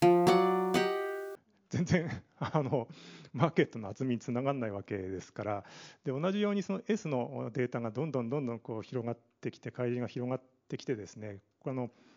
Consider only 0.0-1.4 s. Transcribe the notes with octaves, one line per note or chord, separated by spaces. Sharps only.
F3
F#3 D5 F#5
G4 D#5 F#5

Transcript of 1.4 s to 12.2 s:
全然あのマーケットの厚みにつながらないわけですから。で同じようにその S のデータがどんどんどんどんこう広がってきて開示が広がってきてですねこの